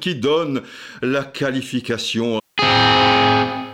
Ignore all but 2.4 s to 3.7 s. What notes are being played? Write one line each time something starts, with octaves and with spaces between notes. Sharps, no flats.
C4 G#4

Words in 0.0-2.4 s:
qui donne la qualification